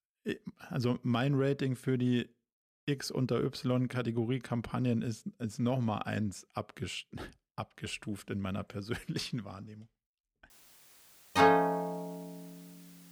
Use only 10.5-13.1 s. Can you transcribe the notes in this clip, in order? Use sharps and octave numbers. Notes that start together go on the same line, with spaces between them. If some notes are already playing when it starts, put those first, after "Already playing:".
F3 A3 C#4 D#4 D#5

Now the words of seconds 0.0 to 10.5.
Also, mein Rating für die X unter Y-Kategorie Kampagnen ist, ist nochmal eins abgestuft in meiner persönlichen Wahrnehmung.